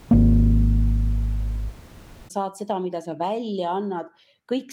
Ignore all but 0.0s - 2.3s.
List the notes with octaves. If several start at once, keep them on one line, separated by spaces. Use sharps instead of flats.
G#1 A#3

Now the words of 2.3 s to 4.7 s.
saad seda, mida sa välja annad, kõik